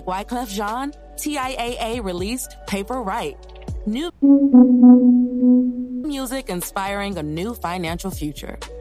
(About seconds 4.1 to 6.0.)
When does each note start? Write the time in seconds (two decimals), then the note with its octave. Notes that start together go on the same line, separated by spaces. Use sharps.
4.23 C#4
4.53 B3
4.81 B3
5.40 B3